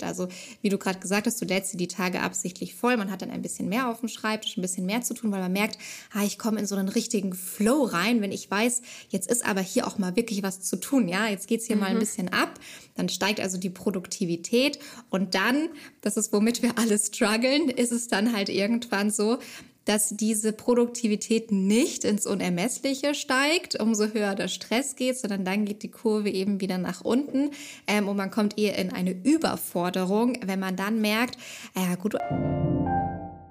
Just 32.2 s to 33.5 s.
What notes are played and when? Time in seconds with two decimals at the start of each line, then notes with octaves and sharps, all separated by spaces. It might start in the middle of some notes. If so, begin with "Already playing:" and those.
Already playing: D5 F5
32.30 G1 F2 D3
32.63 G1 F2 D3
32.86 G5